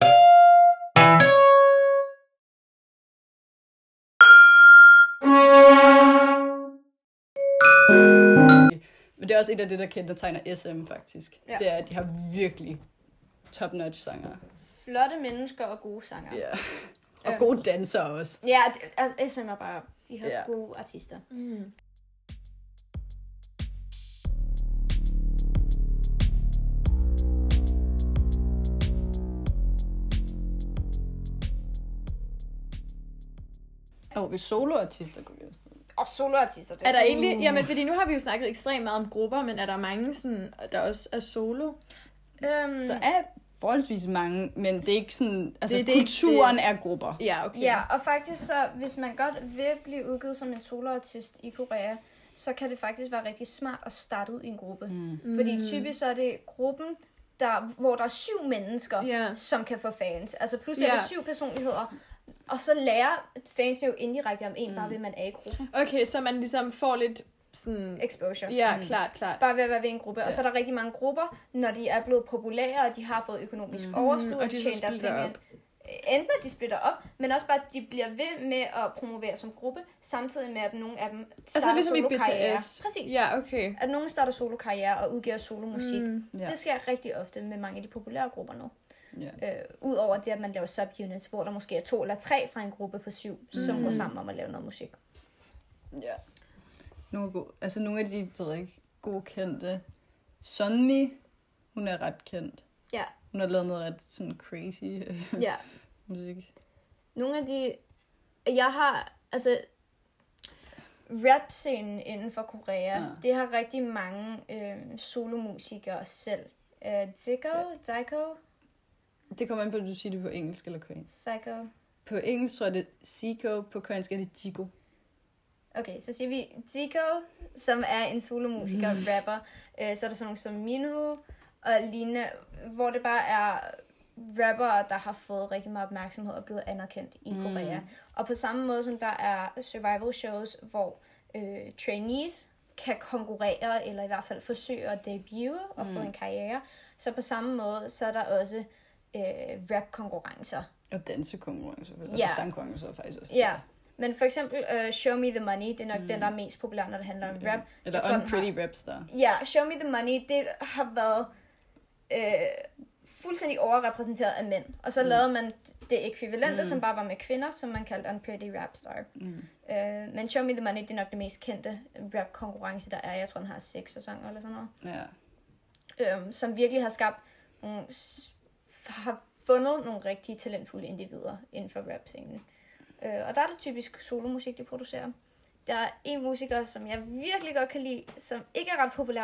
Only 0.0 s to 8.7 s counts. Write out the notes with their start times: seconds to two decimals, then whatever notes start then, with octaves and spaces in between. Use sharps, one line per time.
0.02 F5
0.96 E3
1.20 C#5
4.21 F6
5.25 C#4
7.36 C#5
7.61 D6 E6 F#6 D#7
7.89 G#3 B3 F#4 A#4 G6
8.36 D#3 C4 D4
8.49 F6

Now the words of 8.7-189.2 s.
Ja. Men det er også et af det, der kendetegner SM faktisk. Ja. Ja. Det er, at de har virkelig top-notch sanger. Flotte mennesker og gode sanger. Ja. Og Øhm. gode dansere også. Ja, det, altså, SM er bare, de har Ja. gode artister. Mm. Og vi soloartister kunne vi også. Og soloartister. Det Er der egentlig... Jamen, fordi nu har vi jo snakket ekstremt meget om grupper, men er der mange, sådan, der også er solo? Øhm, Der er forholdsvis mange, men det er ikke sådan... Altså, Det- det, det er ikke- kulturen er grupper. Ja, okay. Ja, og faktisk så, hvis man godt vil blive udgivet som en soloartist i Korea, så kan det faktisk være rigtig smart at starte ud i en gruppe. Mm. Mm. Fordi typisk så er det gruppen, der, hvor der er syv mennesker, Ja. som kan få fans. Altså pludselig er Ja. der syv personligheder, og så lærer fansene jo indirekte om en, mm. bare ved man er i gruppen. Okay, så man ligesom får lidt sådan... Exposure. Ja, klart, klart. Bare ved at være ved en gruppe. Ja. Og så er der rigtig mange grupper, når de er blevet populære, og de har fået økonomisk mm. overskud, og og de tjent deres penge ind. Enten at de splitter op, men også bare, at de bliver ved med at promovere som gruppe, samtidig med, at nogle af dem starter Altså ligesom i. BTS. Præcis. Ja, okay. At nogen starter solokarriere og udgiver solomusik. Mm. Ja. Det sker rigtig ofte med mange af de populære grupper nu. Ja. Øh, Udover det, at man laver subunits, hvor der måske er to eller tre fra en gruppe på syv, mm. som går sammen om at lave noget musik. ja. Nogle, gode, altså nogle af de, ved ikke, gode kendte. Sunmi, hun er ret kendt. Ja. Hun har lavet noget ret sådan crazy øh, Ja. musik. Nogle af de... Jeg har... Altså... Rap-scenen inden for Korea, Ja. ja. det har rigtig mange øh, solomusikere selv. Øh, Zico, Zico, Det kommer an på, at du siger det på engelsk eller koreansk. Psycho. På engelsk tror jeg, det er Zico, på koreansk er det Jigo. Okay, så siger vi Zico, som er en solomusiker og rapper. Øh, så er der sådan nogle som Minho og lignende, hvor det bare er rappere, der har fået rigtig meget opmærksomhed og blevet anerkendt i Mm. Korea. Og på samme måde som der er survival shows, hvor øh, trainees kan konkurrere, eller i hvert fald forsøge at debute og få en karriere, så på samme måde, så er der også øh, rap-konkurrencer. Og dansekonkurrence, og Ja. sangkonkurrence faktisk også. Ja, men for eksempel uh, Show Me The Money, det er nok mm. den, der er mest populær, når det handler om rap. Eller Jeg tror, Unpretty Rapstar. Ja, Show Me The Money, det har været øh, fuldstændig overrepræsenteret af mænd. Og så mm. lavede man det ekvivalente, mm. som bare var med kvinder, som man kaldte Unpretty Rap Star. Mm. Øh, men Show Me The Money, det er nok det mest kendte rap-konkurrence, der er. Jeg tror, den har seks sæsoner eller sådan noget. Ja. Øh, som virkelig har skabt nogle, har fundet nogle rigtig talentfulde individer inden for rap-scenen. Øh, og der er det typisk solomusik, de producerer. Der er en musiker, som jeg virkelig godt kan lide, som ikke er ret populær